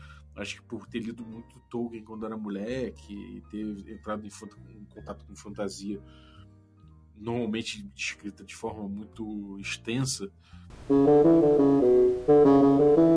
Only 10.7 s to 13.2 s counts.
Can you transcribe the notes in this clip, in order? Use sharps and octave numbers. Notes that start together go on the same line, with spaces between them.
C#3
D3
E3
D3
C#3
B2
D3
C#3
C#3
D3
E3